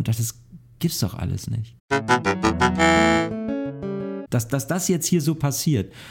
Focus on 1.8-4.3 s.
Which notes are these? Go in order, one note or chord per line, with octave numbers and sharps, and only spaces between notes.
A2 C#3
B2 E3
G2 F#3
E2 A2
B2 F#3
E2 E3
A3
A2
A3
C#4
C#3
G3
C#4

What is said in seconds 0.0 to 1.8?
Das ist gibt's doch alles nicht.